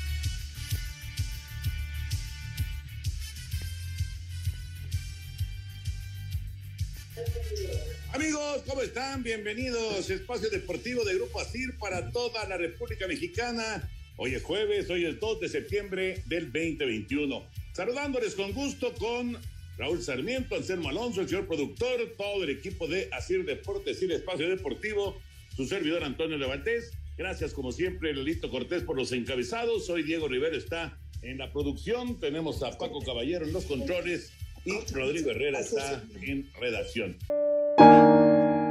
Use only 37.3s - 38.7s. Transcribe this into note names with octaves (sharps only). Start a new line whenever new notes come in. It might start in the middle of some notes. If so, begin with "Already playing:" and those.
Already playing: D4
D#3 A#3 D4 G#5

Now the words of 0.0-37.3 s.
Amigos, ¿cómo están? Bienvenidos. Espacio Deportivo de Grupo ASIR para toda la República Mexicana. Hoy es jueves, hoy es 2 de septiembre del 2021. Saludándoles con gusto con Raúl Sarmiento, Anselmo Alonso, el señor productor, todo el equipo de Asir Deportes y el Espacio Deportivo, su servidor Antonio Levantés. Gracias, como siempre, Lelito Cortés por los encabezados. Hoy Diego Rivero está en la producción. Tenemos a Paco Caballero en los controles y Rodrigo Herrera está en redacción.